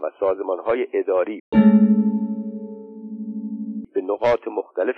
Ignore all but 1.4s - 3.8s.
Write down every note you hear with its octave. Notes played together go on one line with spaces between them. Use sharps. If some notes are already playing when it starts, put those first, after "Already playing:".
G#3 A3 C#4 A4